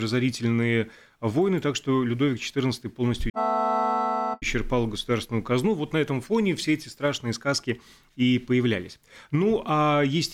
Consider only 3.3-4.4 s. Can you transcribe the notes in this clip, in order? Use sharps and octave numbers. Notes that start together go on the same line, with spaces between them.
A3 B3 E5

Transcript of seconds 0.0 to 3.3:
разорительные войны, так что Людовик XIV полностью